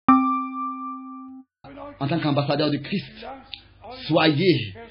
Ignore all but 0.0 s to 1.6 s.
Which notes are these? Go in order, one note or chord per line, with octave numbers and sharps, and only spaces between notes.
C4 D6